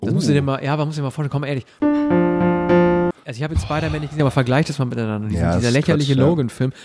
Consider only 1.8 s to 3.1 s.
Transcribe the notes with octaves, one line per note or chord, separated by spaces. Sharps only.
D4
F3
F3
F3